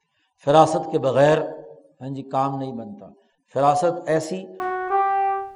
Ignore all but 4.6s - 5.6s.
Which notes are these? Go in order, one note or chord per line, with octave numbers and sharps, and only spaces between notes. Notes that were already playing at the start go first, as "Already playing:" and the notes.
Already playing: F#4
G4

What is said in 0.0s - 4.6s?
فراست کے بغیر ہاں جی کام نہیں بنتا۔ فراست ایسی،